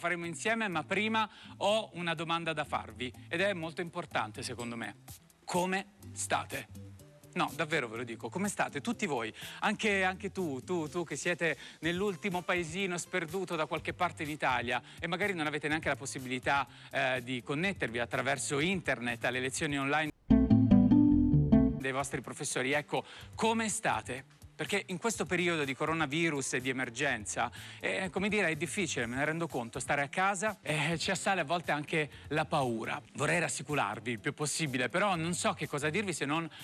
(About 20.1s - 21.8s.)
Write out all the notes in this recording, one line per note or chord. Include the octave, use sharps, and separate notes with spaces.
B1 A3 C4
A2 A3 C4
A1 G3 B3
A2 B3 D4
E1
D2 D3
B1 A3 C4